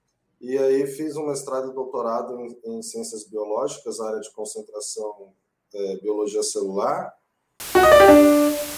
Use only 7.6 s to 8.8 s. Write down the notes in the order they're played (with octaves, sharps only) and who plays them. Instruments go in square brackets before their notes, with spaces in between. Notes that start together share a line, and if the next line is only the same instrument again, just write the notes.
[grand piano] F#4
D#5
D5
G4
D4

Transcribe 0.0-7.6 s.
E aí fiz um mestrado e doutorado em, em ciências biológicas, área de concentração é, biologia celular